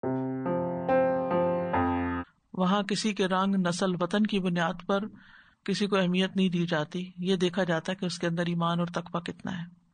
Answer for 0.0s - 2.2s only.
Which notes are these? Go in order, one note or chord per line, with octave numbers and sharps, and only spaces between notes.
C3
F3
C4
F3
F2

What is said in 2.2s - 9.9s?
وہاں کسی کے رنگ، نسل، وطن کی بنیاد پر کسی کو اہمیت نہیں دی جاتی۔ یہ دیکھا جاتا ہے کہ اس کے اندر ایمان اور تقبہ کتنا ہے۔